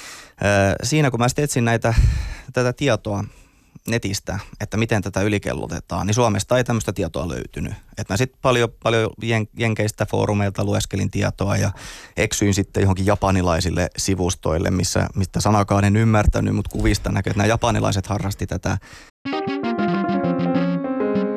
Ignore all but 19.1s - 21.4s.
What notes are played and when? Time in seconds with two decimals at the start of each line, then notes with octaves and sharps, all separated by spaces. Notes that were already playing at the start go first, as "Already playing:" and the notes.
19.26 C#4
19.32 D#4 G4
19.48 C#4
19.63 A#3 F4
19.79 G#3 F4
19.88 F3
19.94 G3 F4
20.04 F4
20.09 G3
20.14 C#4
20.23 F3 C4
20.39 F3
20.46 C4
20.55 F3 C#4
20.84 C4
21.00 G#3
21.15 G3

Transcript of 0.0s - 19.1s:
ö, siinä kun mä sitten etsin näitä, tätä tietoa netistä, että miten tätä ylikellotetaan, niin Suomesta ei tämmöistä tietoa löytynyt. Että mä sitten paljon, paljon jenkeistä foorumeilta lueskelin tietoa ja eksyin sitten johonkin japanilaisille sivustoille, missä, mistä sanakaan en ymmärtänyt, mutta kuvista näkyy, että nämä japanilaiset harrasti tätä